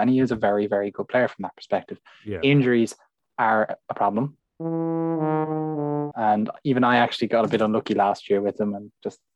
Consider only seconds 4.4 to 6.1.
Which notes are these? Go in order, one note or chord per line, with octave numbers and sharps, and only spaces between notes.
E3
D#3
D#3
D3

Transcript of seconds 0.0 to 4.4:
And he is a very, very good player from that perspective Yeah. injuries are a problem.